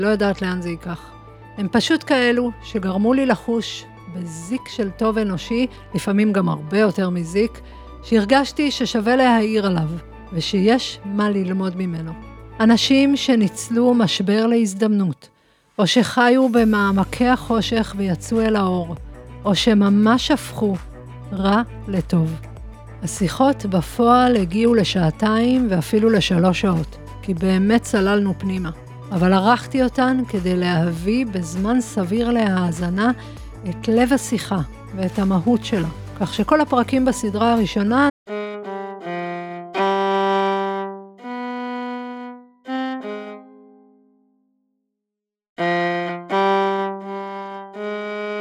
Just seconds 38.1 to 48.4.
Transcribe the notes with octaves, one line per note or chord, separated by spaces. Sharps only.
G#3
G3
F3
G3
B3
C4
G#3
F3
G3
G3
G#3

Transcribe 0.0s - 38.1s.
לא יודעת לאן זה ייקח. הם פשוט כאלו שגרמו לי לחוש בזיק של טוב אנושי, לפעמים גם הרבה יותר מזיק, שהרגשתי ששווה להעיר עליו, ושיש מה ללמוד ממנו. אנשים שניצלו משבר להזדמנות, או שחיו במעמקי החושך ויצאו אל האור, או שממש הפכו רע לטוב. השיחות בפועל הגיעו לשעתיים ואפילו לשלוש שעות, כי באמת צללנו פנימה. אבל ערכתי אותן כדי להביא בזמן סביר להאזנה את לב השיחה ואת המהות שלה, כך שכל הפרקים בסדרה הראשונה